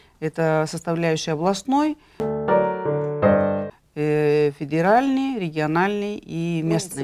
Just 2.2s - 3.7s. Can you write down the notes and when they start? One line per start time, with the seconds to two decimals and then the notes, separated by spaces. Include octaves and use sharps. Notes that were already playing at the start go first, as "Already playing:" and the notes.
Already playing: D2 A3
2.48 F#3 A#4 D5
2.85 D3
3.22 G2 C5 D#5